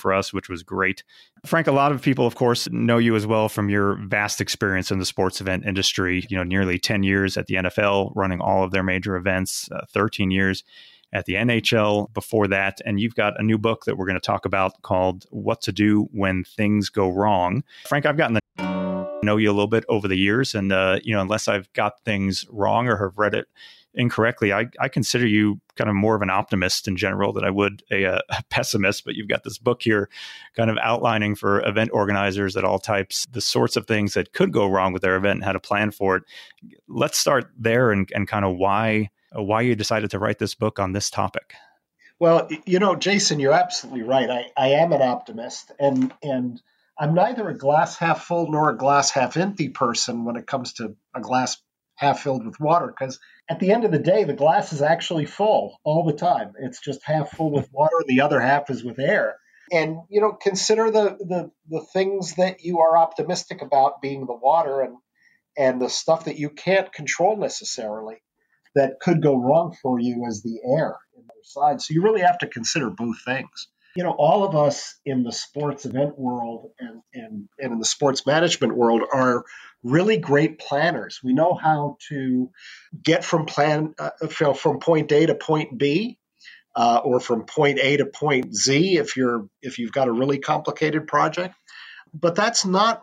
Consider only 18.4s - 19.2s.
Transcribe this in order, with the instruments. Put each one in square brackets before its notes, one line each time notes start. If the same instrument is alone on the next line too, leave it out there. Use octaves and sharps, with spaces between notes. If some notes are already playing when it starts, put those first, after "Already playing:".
[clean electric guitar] F#2 A#4 [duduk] F#3 [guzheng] D4 F#4